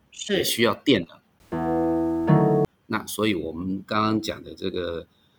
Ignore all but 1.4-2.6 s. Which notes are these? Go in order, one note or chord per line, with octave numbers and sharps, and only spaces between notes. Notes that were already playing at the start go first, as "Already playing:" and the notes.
E2
D3 D#3 F#3 A3 C#4 D#4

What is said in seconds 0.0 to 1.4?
也需要电能，